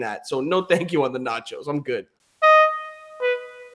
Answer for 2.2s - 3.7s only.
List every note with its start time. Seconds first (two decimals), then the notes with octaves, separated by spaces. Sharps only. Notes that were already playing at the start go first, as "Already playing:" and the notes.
2.43 D#5
3.21 B4